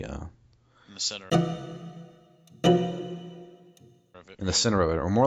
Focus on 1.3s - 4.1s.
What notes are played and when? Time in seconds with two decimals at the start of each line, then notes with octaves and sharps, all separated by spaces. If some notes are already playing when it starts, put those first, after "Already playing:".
1.32 C#2 E3 D5 D#5 F#5
2.64 B1 F3 F#3 B4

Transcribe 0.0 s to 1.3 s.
uh, In the center